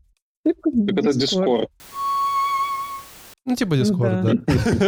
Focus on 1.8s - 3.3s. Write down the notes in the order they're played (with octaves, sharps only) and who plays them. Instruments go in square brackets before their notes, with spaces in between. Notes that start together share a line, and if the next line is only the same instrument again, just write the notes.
[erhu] C#6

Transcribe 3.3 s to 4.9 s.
Ну, типа Discord, да.